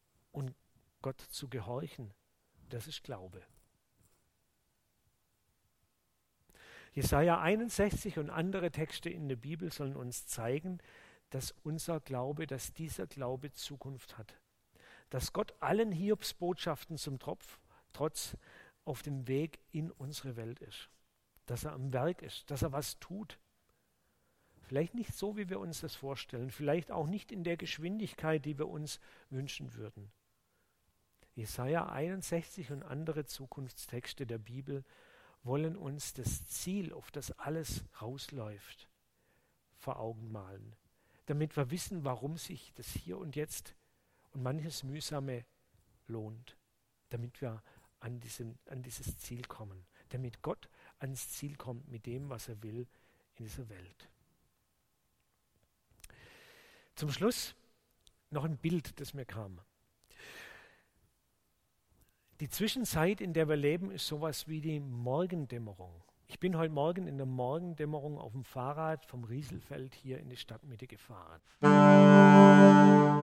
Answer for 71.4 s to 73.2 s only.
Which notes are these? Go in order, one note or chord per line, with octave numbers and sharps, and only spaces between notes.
D3 G3